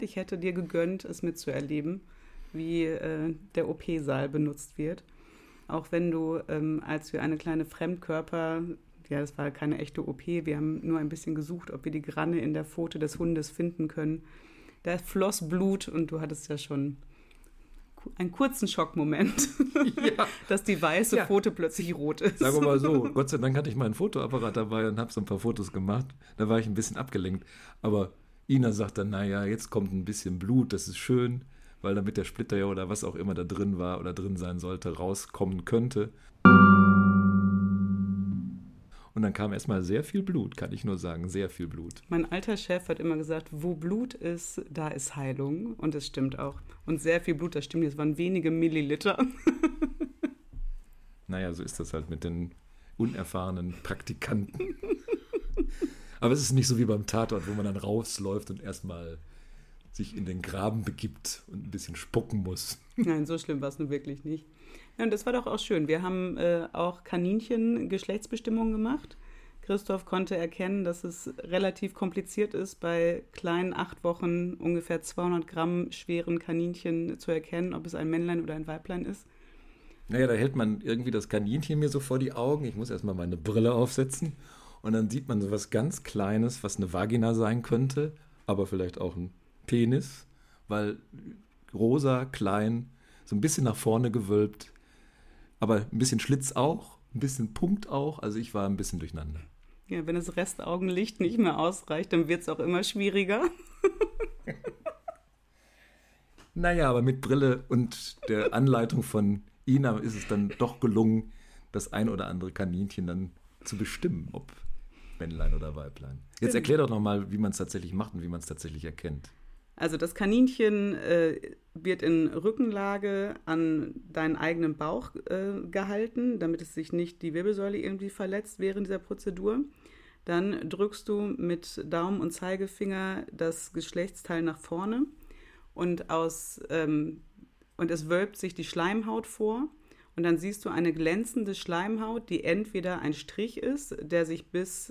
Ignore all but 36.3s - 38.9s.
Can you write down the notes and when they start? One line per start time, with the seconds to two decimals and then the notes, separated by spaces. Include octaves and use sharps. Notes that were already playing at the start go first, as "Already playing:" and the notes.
36.45 G2 F#3 G3 B3 D6 F6